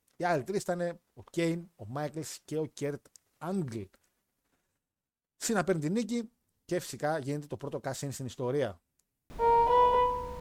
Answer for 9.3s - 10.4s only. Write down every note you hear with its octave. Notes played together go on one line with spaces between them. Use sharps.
A#4
B4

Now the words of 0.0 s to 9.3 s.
Οι άλλοι τρεις ήταν ο Κέιν, ο Μάικλ και ο Κέρτ Άγγλ. Σίνα παίρνει την νίκη και φυσικά γίνεται το πρώτο cash in στην ιστορία